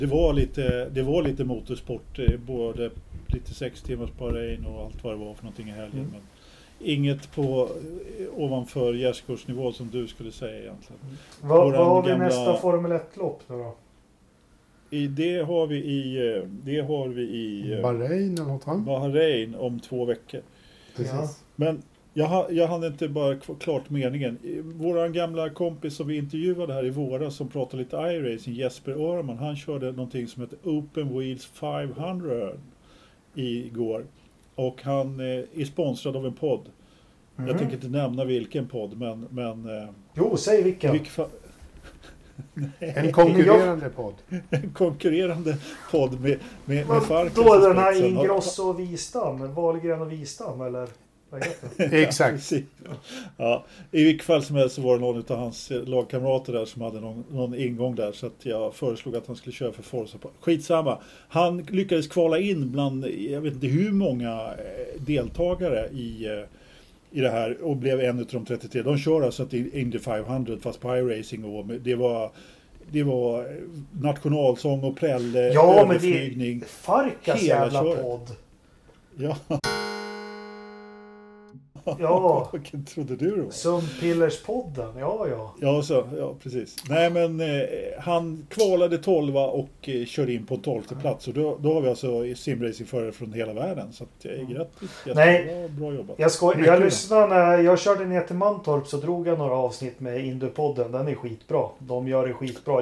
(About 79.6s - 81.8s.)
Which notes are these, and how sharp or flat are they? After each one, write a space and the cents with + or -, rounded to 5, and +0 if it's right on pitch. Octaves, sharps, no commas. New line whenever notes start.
G#3 +0 F#4 +0 A#4 -10